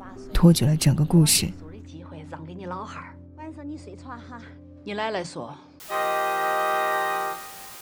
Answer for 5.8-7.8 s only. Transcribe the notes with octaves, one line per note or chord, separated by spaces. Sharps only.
F3 A#3 G4 D#5